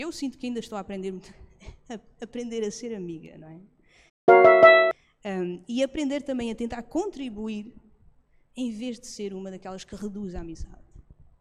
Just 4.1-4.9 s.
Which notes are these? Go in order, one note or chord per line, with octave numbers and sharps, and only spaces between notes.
F#4 A#4 C#5 F5
E5
E5